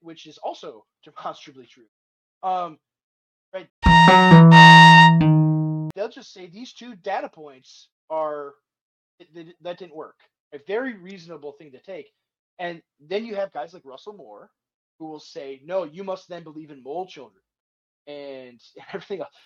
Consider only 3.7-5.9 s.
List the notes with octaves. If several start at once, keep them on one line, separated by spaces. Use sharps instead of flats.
E3 A#5
F#3
E3
A#5
D#3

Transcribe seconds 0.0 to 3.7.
Which is also demonstrably true. Um, right?